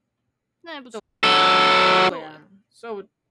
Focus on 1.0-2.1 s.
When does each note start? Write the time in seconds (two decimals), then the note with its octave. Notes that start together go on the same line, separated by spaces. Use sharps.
1.23 F#3 A4